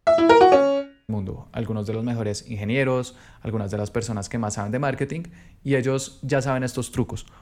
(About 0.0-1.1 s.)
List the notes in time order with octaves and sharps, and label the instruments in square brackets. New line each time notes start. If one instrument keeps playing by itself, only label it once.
[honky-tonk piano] E5
E4
A#4
F#4
C#4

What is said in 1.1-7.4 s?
mundo, algunos de los mejores ingenieros, algunas de las personas que más saben de marketing y ellos ya saben estos trucos,